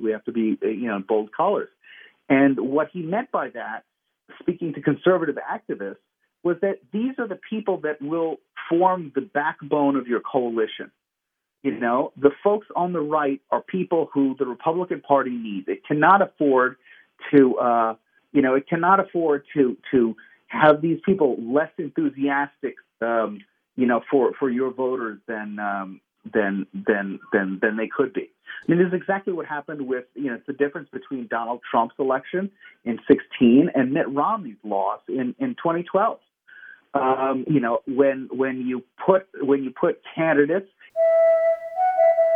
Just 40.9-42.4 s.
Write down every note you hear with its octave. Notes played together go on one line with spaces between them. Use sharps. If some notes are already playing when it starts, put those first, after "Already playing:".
E5
F#5
E5
E5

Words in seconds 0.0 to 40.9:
We have to be, you know, bold colors. And what he meant by that, speaking to conservative activists, was that these are the people that will form the backbone of your coalition. You know, the folks on the right are people who the Republican Party needs. It cannot afford to, uh, you know, it cannot afford to to have these people less enthusiastic, um, you know, for for your voters than um, than than than than they could be. I mean, this is exactly what happened with, you know, it's the difference between Donald Trump's election in 16 and Mitt Romney's loss in in 2012 um, you know, when when you put when you put candidates